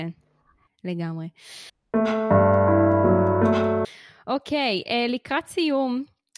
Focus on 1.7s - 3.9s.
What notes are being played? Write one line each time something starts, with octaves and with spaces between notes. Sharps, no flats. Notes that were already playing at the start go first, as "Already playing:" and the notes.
A3
G2
E4
F#3
A3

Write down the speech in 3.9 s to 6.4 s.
אוקיי, אה, לקראת סיום,